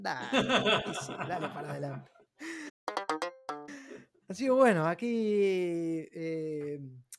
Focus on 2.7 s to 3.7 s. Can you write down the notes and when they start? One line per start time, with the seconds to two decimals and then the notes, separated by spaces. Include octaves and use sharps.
2.88 G#3
2.97 G3
3.09 D#3
3.22 F3
3.49 D3